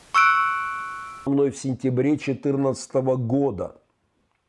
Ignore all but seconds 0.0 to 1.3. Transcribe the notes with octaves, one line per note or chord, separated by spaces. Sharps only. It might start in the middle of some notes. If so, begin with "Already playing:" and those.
C#6 E6 F#6 D7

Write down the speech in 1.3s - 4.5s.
мной в сентябре 2014 года.